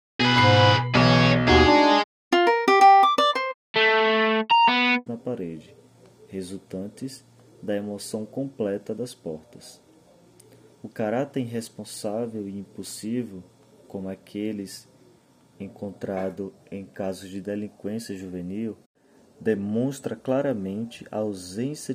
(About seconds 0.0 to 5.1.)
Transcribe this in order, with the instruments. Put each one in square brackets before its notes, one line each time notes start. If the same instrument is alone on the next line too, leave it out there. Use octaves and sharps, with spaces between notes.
[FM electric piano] B2 [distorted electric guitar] G#4 B4
[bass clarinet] G#2 [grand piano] B5 C7
[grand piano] B1 [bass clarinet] E3 [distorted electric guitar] G#4 C#5
[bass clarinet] D#2 [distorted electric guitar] G#3 G#4 [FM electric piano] D#4 F#4
[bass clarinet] D4
[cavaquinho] F4
A#4
G4
G4
D6
D5
C5
[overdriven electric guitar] A3
A#5
B3